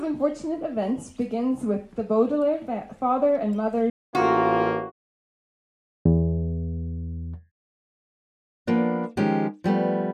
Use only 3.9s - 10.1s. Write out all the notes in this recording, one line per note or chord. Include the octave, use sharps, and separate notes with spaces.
A1 A#3 F4 F#4
E2
F3 A#3 B3 D4
D#3 F3 G#3 C#4 G4
F3 G3 A3 B3